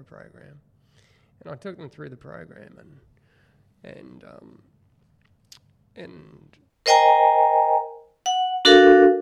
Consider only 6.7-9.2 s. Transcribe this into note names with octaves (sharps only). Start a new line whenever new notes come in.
A#4 C5 D#5 G5 G#5 A#5
F#5
D4 F#4 A4 A#4 F5